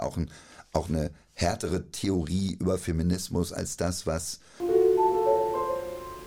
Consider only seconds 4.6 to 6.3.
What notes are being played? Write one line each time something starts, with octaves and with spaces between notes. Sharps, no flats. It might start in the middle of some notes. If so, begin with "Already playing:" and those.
Already playing: F4
F#4 A4
A5
A4
C#5
C5 C6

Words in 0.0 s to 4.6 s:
Auch, ein, auch eine härtere Theorie über Feminismus als das, was